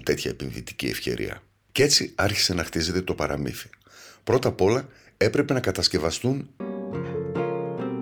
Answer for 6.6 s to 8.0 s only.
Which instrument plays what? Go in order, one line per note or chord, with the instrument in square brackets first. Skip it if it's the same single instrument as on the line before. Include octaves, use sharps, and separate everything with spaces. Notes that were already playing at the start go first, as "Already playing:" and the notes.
Already playing: [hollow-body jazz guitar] B1 B2 G3 A#3 C#4
[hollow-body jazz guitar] F#2 C#3 F3 [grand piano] A#4
[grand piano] A4
[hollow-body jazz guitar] C#3 F3 G#3 C#4 F4 [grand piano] A#4
[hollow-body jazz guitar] B2 G3 C4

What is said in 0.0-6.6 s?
τέτοια επενδυτική ευκαιρία. Και έτσι άρχισε να χτίζεται το παραμύθι. Πρώτα απ' όλα έπρεπε να κατασκευαστούν